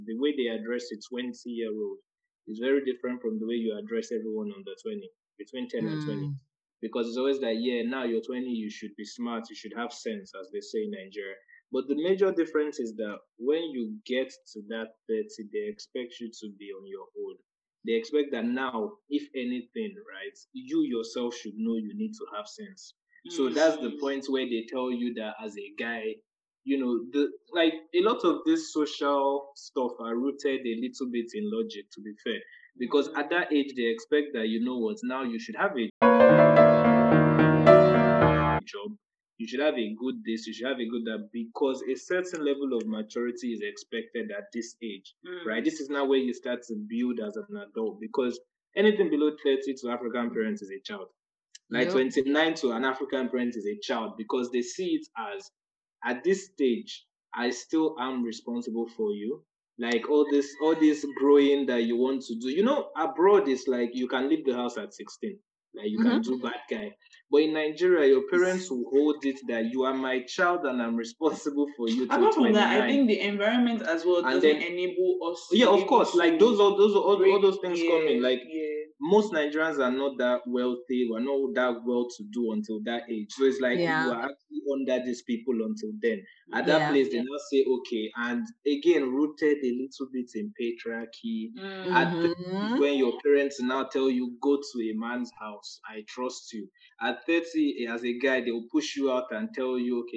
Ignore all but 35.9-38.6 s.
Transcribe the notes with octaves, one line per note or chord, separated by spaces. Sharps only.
A#3 B4 C#5
C5 D5
D#3
D5 E5
A#3 D5 E5
A#3
D#3
D#3
F#3 D5 E5
A#3
D#2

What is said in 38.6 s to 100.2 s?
job, you should have a good this, you should have a good that because a certain level of maturity is expected at this age. Mm. Right? This is now where you start to build as an adult because anything below 30 to African parents is a child. Like Yep. 29 to an African parent is a child because they see it as at this stage, I still am responsible for you. Like all this, all this growing that you want to do. You know, abroad is like you can leave the house at 16. Like you can mm-hmm. do bad guy. But in Nigeria, your parents will hold it that you are my child and I'm responsible for you. Apart from that, I think the environment as well And doesn't then- enable us. yeah, of course. Like those, all those, all, all those things yeah, come in. Like yeah. Most Nigerians are not that wealthy, we're not that well to do until that age. So it's like Yeah. you are actually under these people until then. At that Yeah. place, they now say, okay, and again, rooted a little bit in patriarchy. Mm. At when your parents now tell you, go to a man's house, I trust you. At 30, as a guy, they will push you out and tell you, okay,